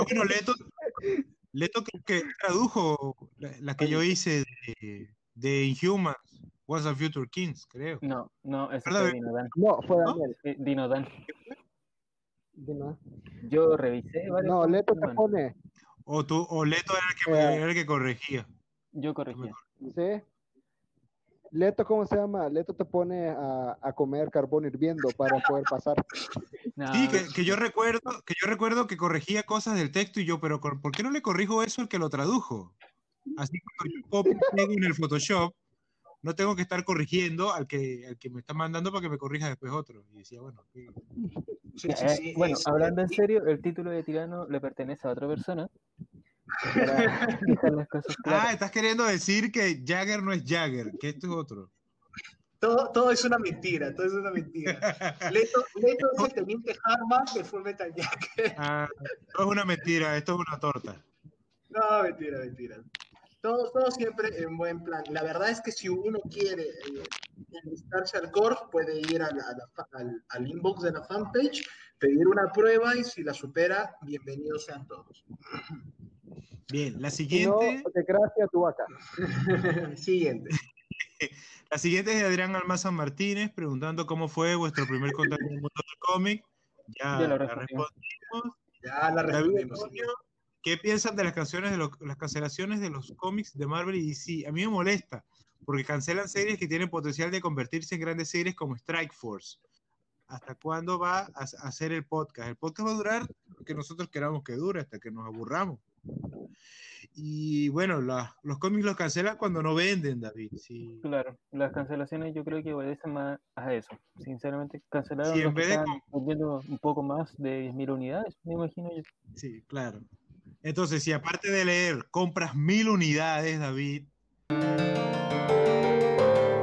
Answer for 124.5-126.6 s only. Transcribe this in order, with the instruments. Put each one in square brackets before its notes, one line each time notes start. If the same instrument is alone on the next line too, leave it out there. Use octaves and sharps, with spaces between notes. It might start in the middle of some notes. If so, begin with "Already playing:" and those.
Already playing: [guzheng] D3 F4 [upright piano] D#4
[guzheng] F3
F3
A#3
F4
D3
[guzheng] G3 [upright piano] A4
[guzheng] A#3
[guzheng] G3 [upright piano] A#4
[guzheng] A#3
[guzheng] A2 [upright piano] C5
[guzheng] G3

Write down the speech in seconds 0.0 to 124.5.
bueno, Leto, Leto creo que tradujo la, la que yo hice de, de Inhumans, Once and Future Kings, creo. No, no, ¿Verdad? fue Dinodan. No, fue ¿No? Daniel. Eh, No, Yo revisé No, Leto te pone. O, tú, o Leto era el, que, Eh. era el que corregía. Yo corregía. ¿Sí? Leto, ¿cómo se llama? Leto te pone a, a comer carbón hirviendo para poder pasar. No, Sí, que, que yo recuerdo, que yo recuerdo que corregía cosas del texto y yo, pero ¿por qué no le corrijo eso al que lo tradujo? Así cuando yo copio en el Photoshop, no tengo que estar corrigiendo al que, al que me está mandando para que me corrija después otro. Y decía, bueno, eh, sí, bueno, es- hablando en serio, el título de tirano le pertenece a otra persona. Para dejar las cosas Ah, estás queriendo decir que Jagger no es Jagger, que esto es otro. Todo, todo es una mentira, todo es una mentira. Leto, Leto es el teniente Harman de Full Metal Jacket. Ah, es una mentira, esto es una torta. No, mentira, mentira. Todo, todo siempre en buen plan. La verdad es que si uno quiere eh, enlistarse al course, puede ir a la- a la fa- al, al inbox de la fanpage, pedir una prueba y si la supera, bienvenidos sean todos. Bien, la Si no, siguiente, desgracia tu vaca. Siguiente. la siguiente es de Adrián Almazán Martínez, preguntando cómo fue vuestro primer contacto en el mundo del cómic. Ya, la respondimos. Ya la respondimos. ¿Qué piensan de las canciones de los- las cancelaciones de los cómics de Marvel y DC? A mí me molesta, porque cancelan series que tienen potencial de convertirse en grandes series como Strike Force. ¿Hasta cuándo va a a hacer el podcast? El podcast va a durar lo que nosotros queramos que dure, hasta que nos aburramos. Y bueno, la- los cómics los cancelan cuando no venden, David. Sí. Claro, las cancelaciones yo creo que obedecen más a eso. Sinceramente, cancelaron Sí, en vez de vendiendo un poco más de 10.000 unidades, me imagino yo. Sí, claro. Entonces, si aparte de leer compras mil unidades, David,